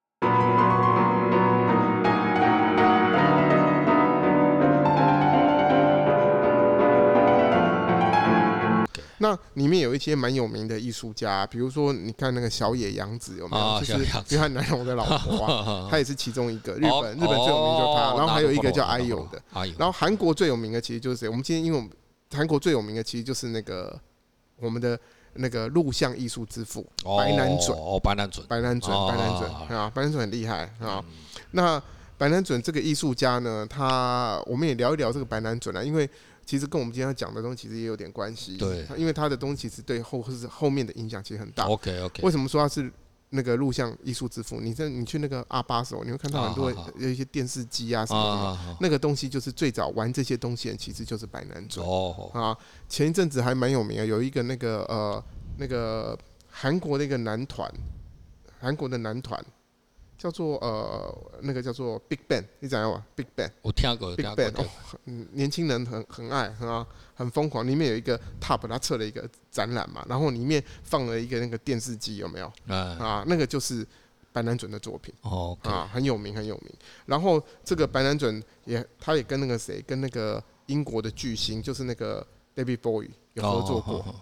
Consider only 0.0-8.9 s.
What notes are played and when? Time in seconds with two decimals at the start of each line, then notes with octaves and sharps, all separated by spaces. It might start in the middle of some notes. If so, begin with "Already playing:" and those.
0.22 A#2 F#3 B3 B5
0.40 B5
0.58 A#2 F#3 B3 C6
0.70 C#6
0.83 C6
0.94 A#2 F#3 B3
1.31 A#2 F#3 B3
1.67 A2 F#3 A#3 D#4 A#5
2.04 A2 F#3 A#3 D#4 G#5
2.36 F#5
2.41 A2 F#3 A#3 D#4 G5
2.77 A2 F#3 A#3 D#4 F#5
3.13 D3 F#3 B3 D#4 F5
3.26 E5
3.38 E5
3.50 D3 F#3 B3 D#4 D#5
3.87 D3 F#3 B3 D#4 E5
4.23 D3 F#3 B3 D#4
4.60 D3 G3 C4 F4
4.85 A5
4.96 D3 G3 C4 F4 G#5
5.08 G5
5.21 F#5
5.33 D3 G3 C4 F4 F5
5.49 F5
5.59 F#5
5.70 D3 G3 C4 F4 G5
6.06 B2 G#3 B3 D4 F4
6.42 B2 G#3 B3 D4 F4
6.79 B2 G#3 B3 D4 F4
7.15 B2 G#3 B3 D4 F4 G5
7.27 F#5
7.39 E5
7.51 A2 F3 A3 F5
7.88 A2 F3 A3 F#5
8.01 G5
8.13 G#5
8.25 A2 F3 A3
8.61 A2 F3 A3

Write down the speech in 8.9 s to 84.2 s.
那里面有一些蛮有名的艺术家，比如说你看那个小野洋子有没有？就是约翰南侬的老婆啊， 他也是其中一个。日本日本最有名就是他，然后还有一个叫爱友的。然后韩国最有名的其实就是谁？我们今天因为我们韩国最有名的其实就是那个我们的那个录像艺术之父白南准哦，白南准，白南准，白南准啊，白南准很厉害啊。那白南准这个艺术家呢，他我们也聊一聊这个白南准啊，因为其实跟我们今天要讲的东西其实也有点关系。对，因为他的东西其实对后是后面的影响其实很大。OK OK，为什么说他是？那个录像艺术之父，你在你去那个阿巴手，你会看到很多有一些电视机啊什么的，那个东西就是最早玩这些东西的，其实就是白南准。哦啊，前一阵子还蛮有名的，有一个那个呃那个韩国的一个男团，韩国的男团。叫做呃，那个叫做 Big Bang，你知道吗？Big Bang，我听过。Big Bang，哦，嗯，年轻人很很爱，啊，很疯狂。里面有一个 Top，他策了一个展览嘛，然后里面放了一个那个电视机，有没有？啊，那个就是白南准的作品。哦，啊，很有名，很有名。然后这个白南准也，他也跟那个谁，跟那个英国的巨星，就是那个 David Bowie 有合作过。